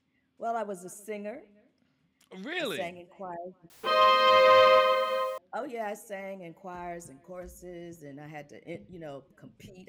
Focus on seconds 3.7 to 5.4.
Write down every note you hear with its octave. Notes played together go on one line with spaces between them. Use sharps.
C5 D#5 C6